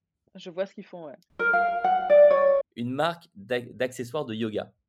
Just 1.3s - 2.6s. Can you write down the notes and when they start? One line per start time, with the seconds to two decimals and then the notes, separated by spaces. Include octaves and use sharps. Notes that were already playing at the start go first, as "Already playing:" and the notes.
1.39 A#4
1.53 F5
1.84 F#5
2.10 D5
2.31 C#5